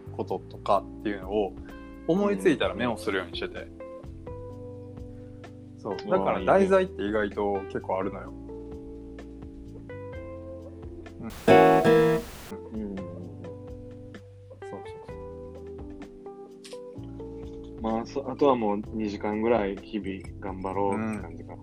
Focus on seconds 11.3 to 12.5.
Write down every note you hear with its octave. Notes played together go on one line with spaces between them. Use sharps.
E3 A#3 C#4 F#4
E3 A#3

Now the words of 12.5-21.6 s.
うんそうそ うまあそ、あとはもう2時間ぐらい日々頑張ろうって感じかな。